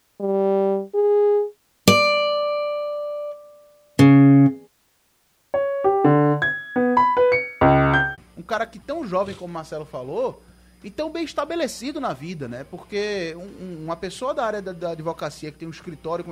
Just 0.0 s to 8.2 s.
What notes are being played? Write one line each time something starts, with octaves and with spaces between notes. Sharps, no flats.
G3
G#4
D5
C#3
C#5
G4
D3
G#6
B3
B5
B4
C#7
C#2
G6